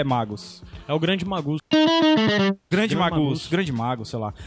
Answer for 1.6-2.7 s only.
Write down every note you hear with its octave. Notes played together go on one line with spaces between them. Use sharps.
D#4
E4
D#4
A3
G#3
G3